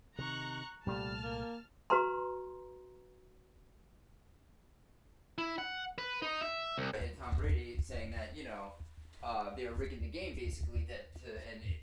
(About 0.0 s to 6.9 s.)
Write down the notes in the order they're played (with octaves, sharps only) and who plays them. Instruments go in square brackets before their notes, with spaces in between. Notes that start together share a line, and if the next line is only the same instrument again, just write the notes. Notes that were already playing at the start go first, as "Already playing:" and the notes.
[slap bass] C3 D#3 [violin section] A#5 C#6 F#6
[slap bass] C2 A#2 A3 [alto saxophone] G3 [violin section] A5 F6
[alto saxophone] A#3
[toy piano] F#4 B4 A#5 C6
[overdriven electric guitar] E4
F#5
B4
D#4
E5
C2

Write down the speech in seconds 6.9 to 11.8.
And Tom Brady saying that you know uh, they were rigging the game basically that to, and